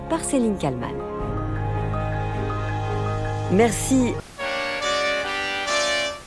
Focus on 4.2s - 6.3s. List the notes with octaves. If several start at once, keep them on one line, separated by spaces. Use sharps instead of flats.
G3 A#3 D4 G4 C#5
G#3 C#4 F#4 D5
G3 B3 D4 G4
A3 C#4 F4 D5